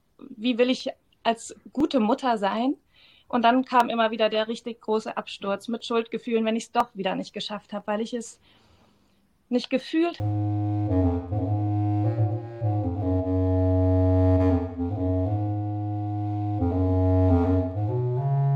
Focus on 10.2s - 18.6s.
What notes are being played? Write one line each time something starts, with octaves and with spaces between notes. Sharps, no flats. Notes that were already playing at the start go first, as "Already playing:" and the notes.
Already playing: G#2
F#2
F2
G#2
F#2
G#2
A#2
G#2
A#2
G#2
F2
G#2
F#2
F#2
F#2
F2
F2
G#2
F#2
G#2
F2
F#2
F2
F#2
G#2
B2
C#3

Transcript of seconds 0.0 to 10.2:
wie will ich als gute Mutter sein? Und dann kam immer wieder der richtig große Absturz mit Schuldgefühlen, wenn ich es doch wieder nicht geschafft habe, weil ich es nicht gefühlt